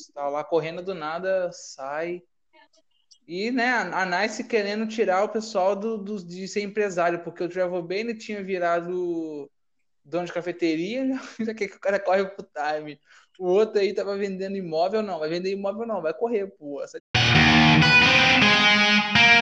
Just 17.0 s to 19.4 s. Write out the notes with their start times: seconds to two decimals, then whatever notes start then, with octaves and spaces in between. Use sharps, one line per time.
17.15 A#2 F#5
17.35 D#2
17.82 B4
18.02 B3 C4
18.42 G#3 G#4
19.16 A#3